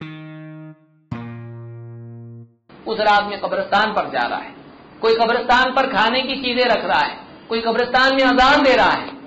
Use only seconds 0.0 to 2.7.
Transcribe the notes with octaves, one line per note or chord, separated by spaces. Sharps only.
D#3
A#2 A#3